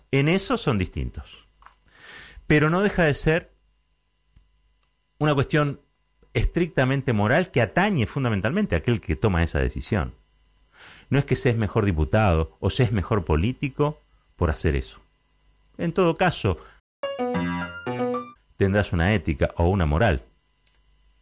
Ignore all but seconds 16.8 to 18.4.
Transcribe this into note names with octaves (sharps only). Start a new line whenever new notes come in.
C#5
B3
F2
F6
B2
B3
D6